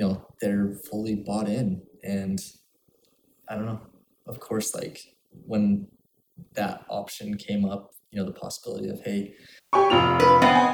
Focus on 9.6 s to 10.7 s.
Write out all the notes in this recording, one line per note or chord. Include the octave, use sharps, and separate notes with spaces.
G4 G#5 C#6
F1 F4 F7
B4
B3 C4 D#5
G#5